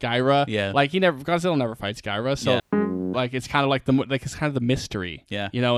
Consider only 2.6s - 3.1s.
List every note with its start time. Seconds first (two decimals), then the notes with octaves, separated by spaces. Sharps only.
2.72 F#2 G#3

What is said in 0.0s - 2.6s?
Gaira, Yeah. like he never Godzilla never fights Gaira, so Yeah.